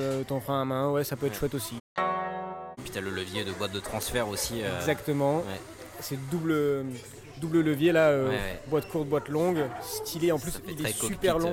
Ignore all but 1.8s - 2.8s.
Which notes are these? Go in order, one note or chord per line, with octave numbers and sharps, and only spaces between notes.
E2 F#3 C#6 E6 A#6